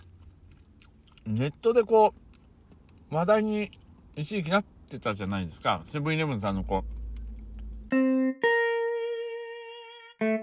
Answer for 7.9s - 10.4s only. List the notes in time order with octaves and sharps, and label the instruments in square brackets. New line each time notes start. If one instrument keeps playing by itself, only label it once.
[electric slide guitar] C4
A#4
A3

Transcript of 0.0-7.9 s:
ネットでこう、話題に一時期なってたじゃないですか。セブンイレブンさんのこ